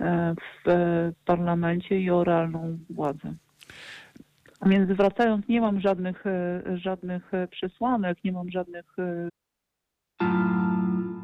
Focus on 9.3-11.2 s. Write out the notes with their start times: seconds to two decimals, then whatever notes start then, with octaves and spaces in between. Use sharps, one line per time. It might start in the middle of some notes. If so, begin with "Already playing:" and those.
10.20 F#2 A2 F#3 F4 A5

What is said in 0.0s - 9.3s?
w parlamencie i o realną władzę. A więc wracając, nie mam żadnych, żadnych przesłanek, nie mam żadnych